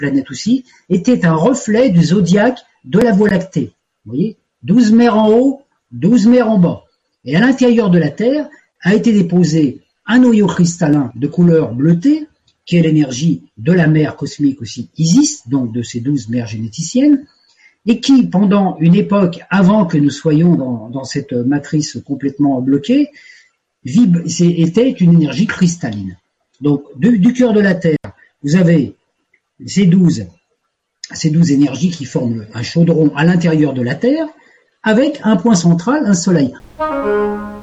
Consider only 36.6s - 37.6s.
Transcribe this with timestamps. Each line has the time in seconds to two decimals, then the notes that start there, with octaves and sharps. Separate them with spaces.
36.80 D#4
36.91 C#4
37.03 G#3